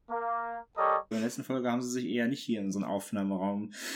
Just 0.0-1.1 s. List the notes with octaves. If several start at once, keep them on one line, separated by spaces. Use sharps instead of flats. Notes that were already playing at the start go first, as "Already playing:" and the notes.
A#3
G3 G4 A4 A#4 C#5 D#5